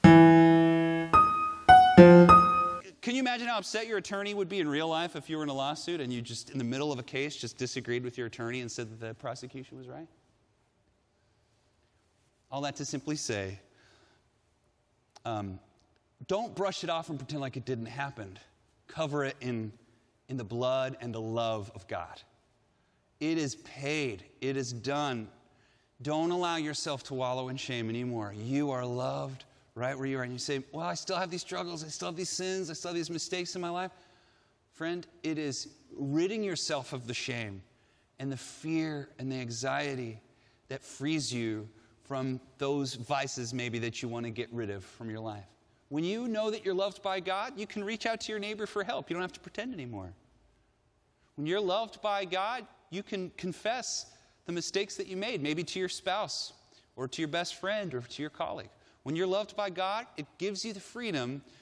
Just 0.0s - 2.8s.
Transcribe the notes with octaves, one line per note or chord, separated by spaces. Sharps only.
E3
D#6
F#5
F3
D#6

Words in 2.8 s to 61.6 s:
Can you imagine how upset your attorney would be in real life if you were in a lawsuit and you just, in the middle of a case, just disagreed with your attorney and said that the prosecution was right? All that to simply say, um, don't brush it off and pretend like it didn't happen. Cover it in, in the blood and the love of God. It is paid, it is done. Don't allow yourself to wallow in shame anymore. You are loved right where you are. And you say, Well, I still have these struggles, I still have these sins, I still have these mistakes in my life. Friend, it is ridding yourself of the shame and the fear and the anxiety that frees you from those vices, maybe, that you want to get rid of from your life. When you know that you're loved by God, you can reach out to your neighbor for help. You don't have to pretend anymore. When you're loved by God, you can confess the mistakes that you made, maybe to your spouse or to your best friend or to your colleague. When you're loved by God, it gives you the freedom